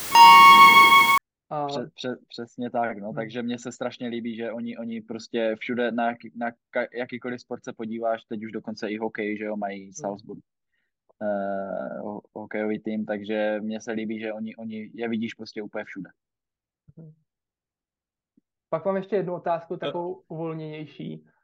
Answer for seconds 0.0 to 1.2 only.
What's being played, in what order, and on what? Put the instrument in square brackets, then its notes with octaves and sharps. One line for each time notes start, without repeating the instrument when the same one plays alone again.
[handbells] A#5 [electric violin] C#6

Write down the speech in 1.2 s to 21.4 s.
A... Přes, přes, přesně tak, no, hmm. takže mně se strašně líbí, že oni, oni prostě všude na, jaký, na jakýkoliv sport se podíváš, teď už dokonce i hokej, že jo, mají hmm. Salzburg uh, hokejový tým, takže mně se líbí, že oni, oni je vidíš prostě úplně všude. Hmm. Pak mám ještě jednu otázku, takovou uvolněnější.